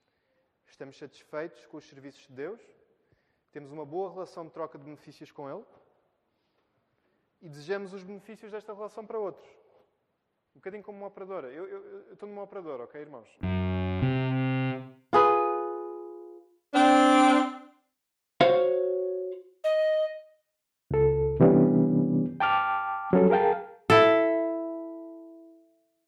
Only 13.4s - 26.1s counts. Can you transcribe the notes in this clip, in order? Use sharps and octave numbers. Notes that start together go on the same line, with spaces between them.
F#2
C3
F4 G#4 B4
C4 D4
F#4 C5 C#5 F5
D#5
C#2 A4
C3 E3 G3 B3 C#4 D4
G5 A5 D6 F6
F#3 G3 C#4 A4
G#4 A#4 F5 G5 A5
E4 A4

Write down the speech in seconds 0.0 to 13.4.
Estamos satisfeitos com os serviços de Deus, temos uma boa relação de troca de benefícios com Ele e desejamos os benefícios desta relação para outros. Um bocadinho como uma operadora. Eu, eu, eu estou numa operadora, ok, irmãos?